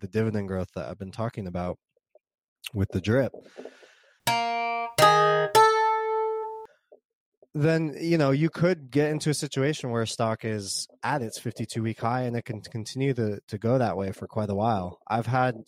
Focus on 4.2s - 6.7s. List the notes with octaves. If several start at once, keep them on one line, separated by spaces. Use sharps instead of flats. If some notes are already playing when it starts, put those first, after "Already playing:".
A#3
D#3 G#4
A4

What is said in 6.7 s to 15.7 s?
Then you know you could get into a situation where a stock is at its 52 week high and it can continue to, to go that way for quite a while. I've had